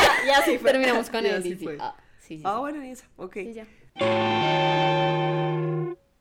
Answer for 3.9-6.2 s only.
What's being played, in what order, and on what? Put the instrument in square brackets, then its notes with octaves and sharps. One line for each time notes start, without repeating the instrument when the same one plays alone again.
[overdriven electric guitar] A2 [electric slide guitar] F4 F#4 [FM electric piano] C#5 [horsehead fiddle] G5 A5
[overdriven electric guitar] D#3 D#5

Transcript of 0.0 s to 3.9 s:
fue. Terminamos con Y él. así y sí. fue. Ah, sí, sí, Ah, sí. bueno, y eso. Ok. Sí, ya.